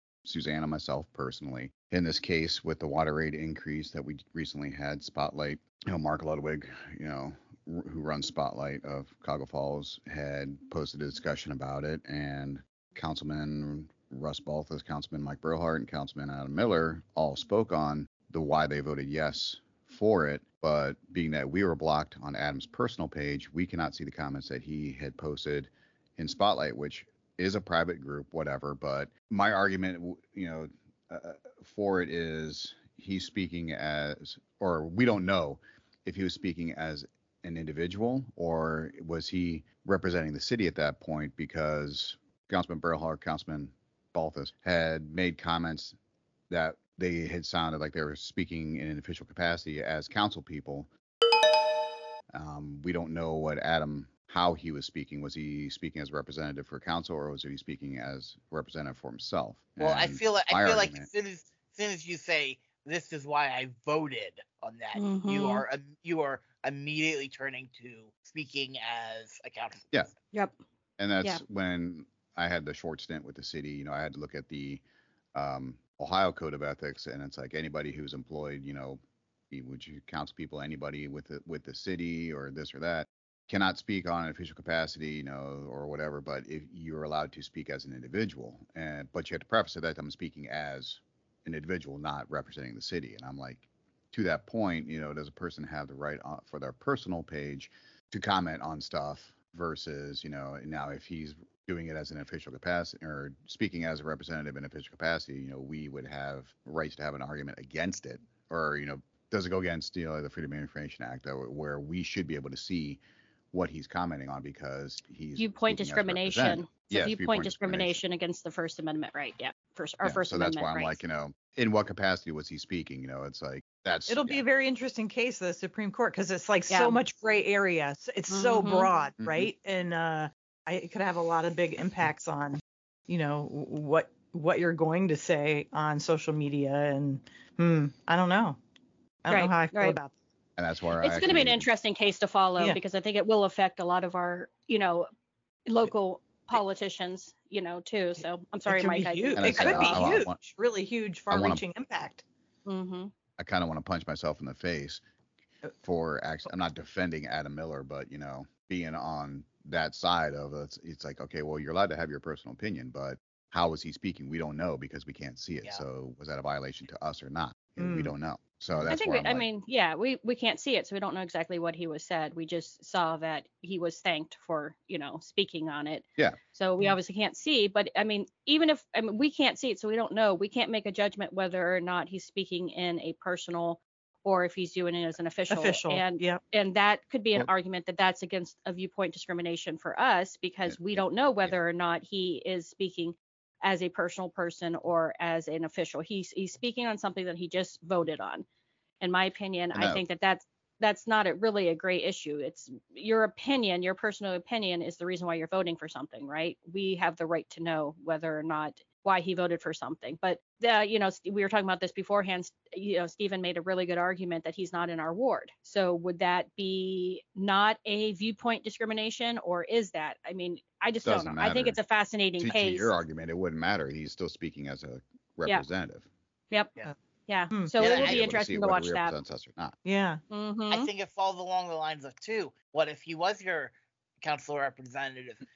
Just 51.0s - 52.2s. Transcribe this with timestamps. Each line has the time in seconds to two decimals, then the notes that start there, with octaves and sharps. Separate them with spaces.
51.22 A#4
51.32 A5
51.43 D#5
51.53 A5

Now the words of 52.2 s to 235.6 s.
Um, we don't know what Adam how he was speaking. Was he speaking as a representative for council or was he speaking as a representative for himself? Well, I feel like I feel like argument- as soon as, as soon as you say this is why I voted on that, Mhm. you are im- you are immediately turning to speaking as a council. Yeah. person. yep And that's Yeah. when I had the short stint with the city. You know, I had to look at the um, Ohio Code of Ethics, and it's like anybody who's employed, you know, be- would you council people, anybody with the with the city or this or that, cannot speak on an official capacity, you know, or whatever. But if you're allowed to speak as an individual, and but you have to preface it that I'm speaking as an individual, not representing the city. And I'm like, to that point, you know, does a person have the right on, for their personal page to comment on stuff versus, you know, now if he's doing it as an official capacity or speaking as a representative in official capacity, you know, we would have rights to have an argument against it, or you know, does it go against you know the Freedom of Information Act, uh, where we should be able to see what he's commenting on because he's viewpoint speaking as a discrimination. representative. So Yes, viewpoint, discrimination against the First Amendment right. Yeah. First our Yeah, First so that's why I'm rights. like, you know, in what capacity was he speaking? You know, it's like that's It'll be a very interesting case, the Supreme Court, because it's like Yeah. so much gray area. It's, it's so broad, Mhm. right? And uh, I, it could have a lot of big impacts on, you know, what what you're going to say on social media. And hmm, I don't know. I don't Right, know how I feel right. about that. And that's where it's going to be an interesting case to follow Yeah. because I think it will affect a lot of our, you know, local politicians, you know, too. So I'm sorry, it could Mike. Be I, huge. And I It could be I- I huge, want- really huge, I wanna- far-reaching impact. hmm I kind of want to punch myself in the face for actually. I'm not defending Adam Miller, but you know, being on that side of it, it's like okay, well, you're allowed to have your personal opinion, but how was he speaking? We don't know because we can't see it. Yeah. So was that a violation to us or not? You know, We Mm. don't know. So that's I think we, I'm I like, mean, yeah, we we can't see it, so we don't know exactly what he was said. We just saw that he was thanked for, you know, speaking on it. Yeah. So we Yeah. obviously can't see, but I mean, even if I mean we can't see it, so we don't know. We can't make a judgment whether or not he's speaking in a personal or if he's doing it as an official. Official. And yeah. and that could be an Well- argument that that's against a viewpoint discrimination for us because we don't know whether or not he is speaking as a personal person or as an official. He's he's speaking on something that he just voted on. In my opinion, I think that that's that's not a, really a great issue. It's your opinion, your personal opinion is the reason why you're voting for something, right? We have the right to know whether or not why he voted for something. But the, you know, we were talking about this beforehand. You know, Stephen made a really good argument that he's not in our ward. So would that be not a viewpoint discrimination, or is that? I mean, I just Doesn't don't know. I think it's a fascinating to, to case. your argument, it wouldn't matter. He's still speaking as a representative. Yep. Yeah. Yeah. Hmm. So Yeah, it I will be interesting to, whether watch that. us or not. Yeah. hmm I think it falls along the lines of too. What if he was your council representative